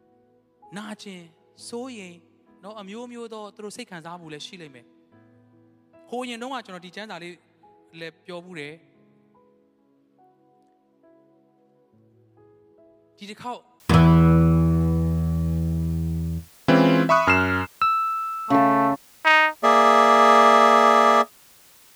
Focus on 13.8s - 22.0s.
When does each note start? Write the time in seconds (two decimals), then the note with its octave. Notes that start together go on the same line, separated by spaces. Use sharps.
13.89 E2 E3
16.68 E3 G#3 C4 C#4 E4 F4
17.09 E5 B5 C#6 D#6 F#6
17.27 F#2 F6 C7 E7
17.82 E6
18.50 C#3 A3 A5
19.25 D#4
19.63 A#3 G#4 D5 E5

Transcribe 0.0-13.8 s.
နာကျင်စိုးရင်တော့အမျိုးမျိုးသောသူတို့စိတ်ခံစားမှုလည်းရှိလိမ့်မယ်ဟိုရင်တော့ကကျွန်တော်ဒီကျမ်းစာလေးလည်းပြောဘူးတယ်ဒီတစ်ခေါက်